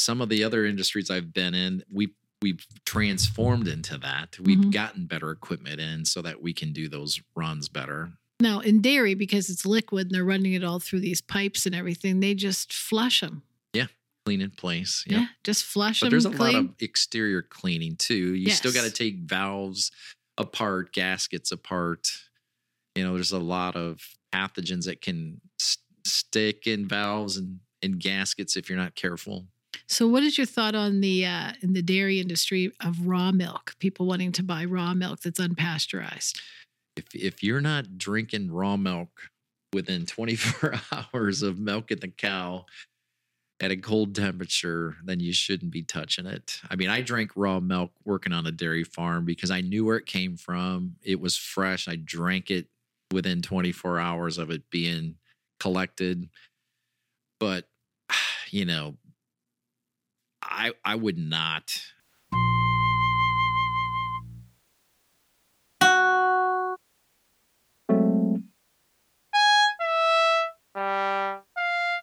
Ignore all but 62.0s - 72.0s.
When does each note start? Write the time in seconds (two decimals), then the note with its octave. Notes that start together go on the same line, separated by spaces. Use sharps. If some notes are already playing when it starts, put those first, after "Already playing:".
62.32 A#1 C6
65.81 F#4
67.89 F#3 G#3 A3 C4
69.34 G#5
69.81 E5
70.77 G3
71.57 F5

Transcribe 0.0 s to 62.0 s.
some of the other industries I've been in, we we've transformed into that. We've Mhm. gotten better equipment in so that we can do those runs better. now, in dairy, because it's liquid and they're running it all through these pipes and everything, they just flush them. Yeah, clean in place. Yeah, just flush But them. there's a clean. lot of exterior cleaning too. You still got to take valves apart, gaskets apart. You know, there's a lot of pathogens that can s- stick in valves and, and gaskets if you're not careful. So, what is your thought on the uh, in the dairy industry of raw milk? People wanting to buy raw milk that's unpasteurized. If if you're not drinking raw milk within 24 hours of milking the cow at a cold temperature, then you shouldn't be touching it. I mean, I drank raw milk working on a dairy farm because I knew where it came from. It was fresh. I drank it within 24 hours of it being collected. But you know, I I would not